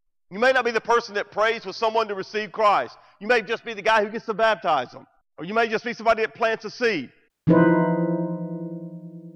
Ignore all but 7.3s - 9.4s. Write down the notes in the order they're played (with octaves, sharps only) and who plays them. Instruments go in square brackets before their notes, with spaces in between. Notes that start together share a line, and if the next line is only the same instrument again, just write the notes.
[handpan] E3 F3 D#4 E4 B4 C5